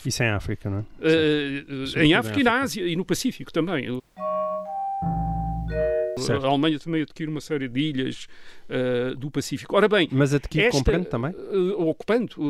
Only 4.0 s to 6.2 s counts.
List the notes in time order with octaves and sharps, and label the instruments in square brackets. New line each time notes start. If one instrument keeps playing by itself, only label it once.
[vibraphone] F#3 D#5 C#6
G5
[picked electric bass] A#1 C#3 E3
[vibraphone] F#4 A#4 D#5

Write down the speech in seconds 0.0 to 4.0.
Isso é em África, não é? Uh, em África e na Ásia e no Pacífico também.